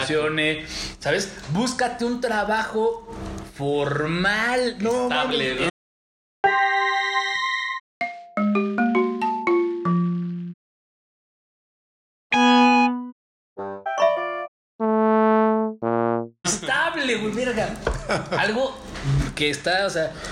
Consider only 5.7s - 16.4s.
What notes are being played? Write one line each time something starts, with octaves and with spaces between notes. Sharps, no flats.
G4 C6 A#6 B6
F5
G#3
G4
A#3
F#4
A5
F4
F3
B3 G#5
G2
E5 G5
D5 E5 B5 C#6
F4 D5
A3
A#2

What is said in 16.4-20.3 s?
estable, güey, verga. Algo que está, o sea,